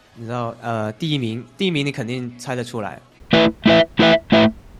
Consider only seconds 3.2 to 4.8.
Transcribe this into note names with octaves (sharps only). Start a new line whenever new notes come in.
A3 E4 B4 E5
A3 E4 B4 E5
A3 E4 B4 E5
A3 E4 B4 E5